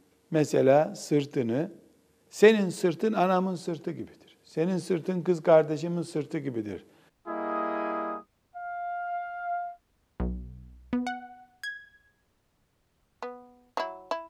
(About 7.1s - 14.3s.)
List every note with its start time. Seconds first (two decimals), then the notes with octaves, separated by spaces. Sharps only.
7.27 G3 A#3 E4 G#4 D#5 D#6
8.55 F5
10.20 B1
10.93 B3
11.07 F#5
11.63 G#6
13.22 B3
13.77 F#3 E4
14.11 E4